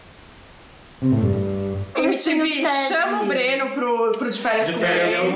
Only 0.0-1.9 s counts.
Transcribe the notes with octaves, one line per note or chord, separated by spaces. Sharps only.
C3
A2
G2
G2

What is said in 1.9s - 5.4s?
MTV, chama o Breno pro, pro de férias De com férias ex.